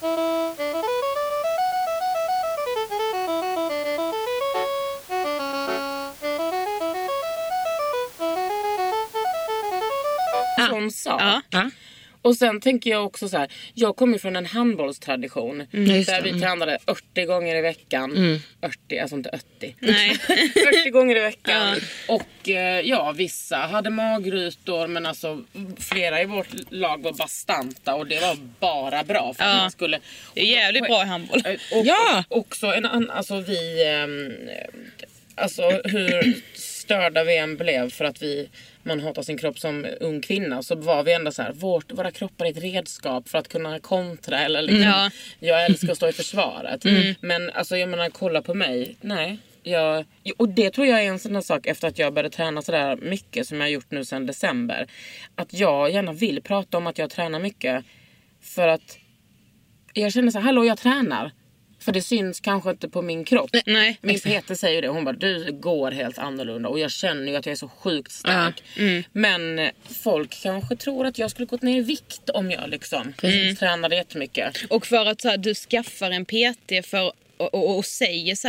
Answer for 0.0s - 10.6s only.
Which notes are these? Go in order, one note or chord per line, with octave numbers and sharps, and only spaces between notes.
E4
E4
D4
E4
A4
B4
C#5
D5
D5
E5
F#5
F#5
E5
F#5
E5
F#5
E5
D5
B4
A4
G#4
A4
F#4
E4
F#4
E4
D4
D4
E4
A4
B4
C#5
F#4 A4 C#5
F#4
D4
C#4
C#4
F#3 A3 C#4
D4
E4
F#4
G#4
E4
F#4
C#5
E5
E5
F#5
E5
D5
B4
E4
F#4
G#4
G#4
F#4
A4
A4
F#5
E5
A4
G#4
F#4
A4
C#5
D5
F#5
E5
B4 D5 F#5